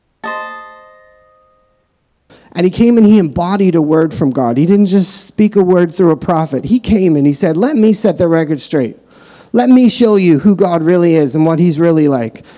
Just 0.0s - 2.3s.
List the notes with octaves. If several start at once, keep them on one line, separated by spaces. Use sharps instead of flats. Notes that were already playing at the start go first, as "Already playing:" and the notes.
C5 D#5 A5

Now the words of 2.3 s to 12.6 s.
And he came and he embodied a word from God. He didn't just speak a word through a prophet. He came and he said, Let me set the record straight. Let me show you who God really is and what he's really like.